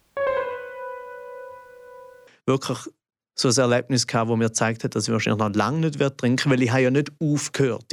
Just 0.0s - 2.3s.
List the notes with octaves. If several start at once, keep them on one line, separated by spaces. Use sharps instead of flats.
C#5
C5
B4